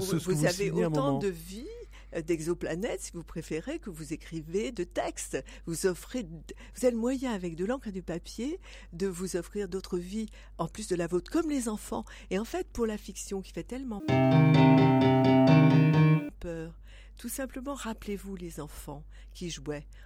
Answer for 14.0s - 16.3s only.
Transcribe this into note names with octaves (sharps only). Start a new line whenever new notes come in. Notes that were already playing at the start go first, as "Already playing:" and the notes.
Already playing: D#4
C3
D#3
C3 D4
C3
C3
C3
D#3 D4
D#3
D#3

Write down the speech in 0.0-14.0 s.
ce- que vous vous avez autant de vies d'exoplanètes, si vous préférez, que vous écrivez de textes. Vous offrez, vous avez le moyen avec de l'encre et du papier de vous offrir d'autres vies en plus de la vôtre, comme les enfants. Et en fait, pour la fiction qui fait tellement